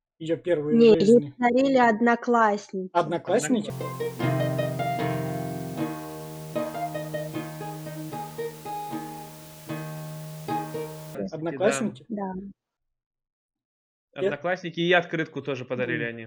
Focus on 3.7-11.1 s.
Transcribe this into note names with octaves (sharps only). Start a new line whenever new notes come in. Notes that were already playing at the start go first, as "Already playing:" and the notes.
Already playing: F2 C3
C5
A#4
F2 C3 D#3 F4
D#5
D#5
F5
F2 C3 D#3
D#2 D#3
D#2 D#3 D#5
F5
D#5
D#5
D#2 D#3 F4
G#4
D#4
D#2 D#3 G#4
A#4
G#4
D#2 D#3
D#2 D#3
D#2 D#3 G#4
A#4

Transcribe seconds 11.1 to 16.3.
Одноклассники, одноклассники? Да. Одноклассники и открытку тоже подарили они.